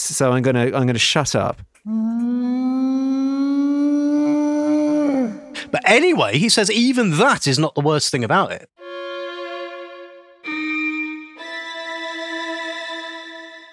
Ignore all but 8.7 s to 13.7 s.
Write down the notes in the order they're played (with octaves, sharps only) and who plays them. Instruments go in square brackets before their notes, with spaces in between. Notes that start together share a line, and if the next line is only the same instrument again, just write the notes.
[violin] F4 C#5
[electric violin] D#4 [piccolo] D7
[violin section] E4 A6 B6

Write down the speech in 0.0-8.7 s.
So I'm gonna I'm gonna shut up. But anyway, he says even that is not the worst thing about it.